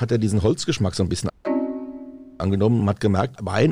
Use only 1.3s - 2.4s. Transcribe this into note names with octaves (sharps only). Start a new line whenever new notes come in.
C4 C#4 E4 F#4 D5 D#5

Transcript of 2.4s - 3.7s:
angenommen. Man hat gemerkt, Wein